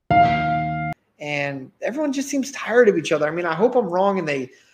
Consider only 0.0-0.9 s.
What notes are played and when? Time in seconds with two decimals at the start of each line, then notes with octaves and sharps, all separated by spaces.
0.10 D#2 D#3 A#3 F5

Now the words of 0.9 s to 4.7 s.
And everyone just seems tired of each other. I mean, I hope I'm wrong and they